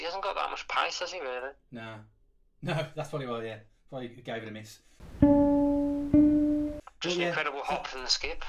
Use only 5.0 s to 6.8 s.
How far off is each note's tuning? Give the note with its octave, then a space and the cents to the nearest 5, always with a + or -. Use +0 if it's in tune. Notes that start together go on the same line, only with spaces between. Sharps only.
D4 -45
D4 +25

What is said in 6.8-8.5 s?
Just Well, an yeah. incredible hop and skip.